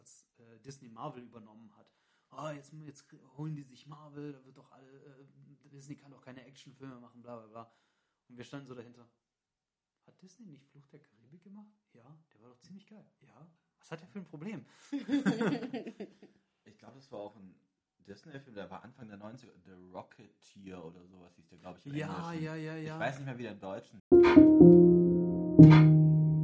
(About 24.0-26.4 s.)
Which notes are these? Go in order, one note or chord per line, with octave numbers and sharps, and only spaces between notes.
F4
D#4
F3
D#3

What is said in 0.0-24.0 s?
als äh, Disney Marvel übernommen hat. Oh, jetzt, jetzt holen die sich Marvel, da wird doch alle, äh, Disney kann doch keine Actionfilme machen, bla bla bla. Und wir standen so dahinter. Hat Disney nicht Fluch der Karibik gemacht? Ja, der war doch ziemlich geil. Ja. Was hat er für ein Problem? Ich glaube, das war auch ein Disney-Film, der war Anfang der 90er, The Rocketeer oder sowas hieß der, glaube ich. im Ja, Englischen. ja, ja, ja. Ich weiß nicht mehr, wie der im Deutschen